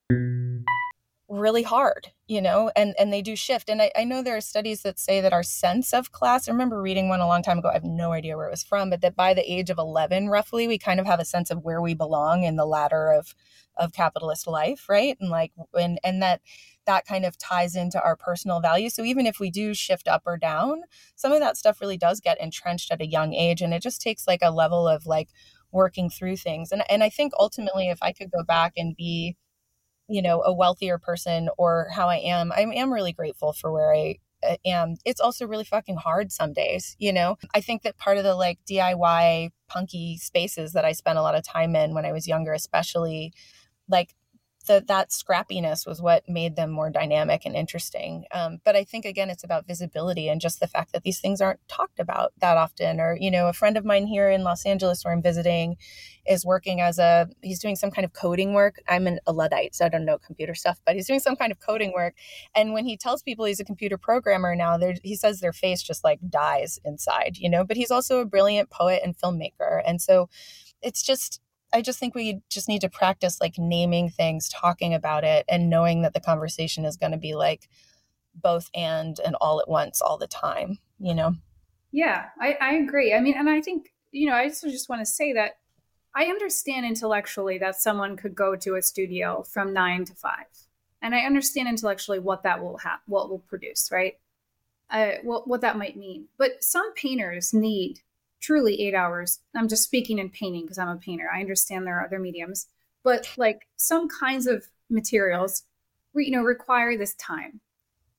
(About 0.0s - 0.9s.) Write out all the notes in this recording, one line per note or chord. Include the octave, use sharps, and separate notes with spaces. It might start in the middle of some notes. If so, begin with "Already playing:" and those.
B2
B5